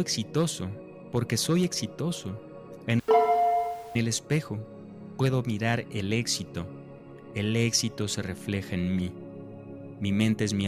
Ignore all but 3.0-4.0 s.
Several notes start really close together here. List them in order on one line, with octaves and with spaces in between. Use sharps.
A4 B5 F5